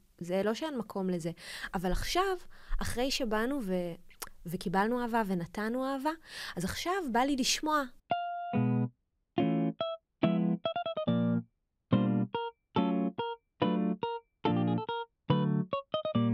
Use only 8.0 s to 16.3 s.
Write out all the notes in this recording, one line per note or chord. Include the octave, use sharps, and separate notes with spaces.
F5
B2 G#3 B3
E3 A3 C#4 F4
E5
F3 G#3 B3 E4 E5
E5
F5
E5
D#5
A#2 F3 A#3 D5
B2 G3 A#3 D4 F4 C5
A#4
F#3 A3 C#4 F4 A4
A#4
F#3 A3 D4 F4 B4
A#4
A#2 F3 A#3 D4 F4 A4
G4
G#4
A4
A#4
D3 F#3 A3 B4
C#5
D#5
D#5
A#2 G3 A#3 D5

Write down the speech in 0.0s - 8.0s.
זה לא שאין מקום לזה, אבל עכשיו, אחרי שבאנו ו... וקיבלנו אהבה ונתנו אהבה, אז עכשיו בא לי לשמוע,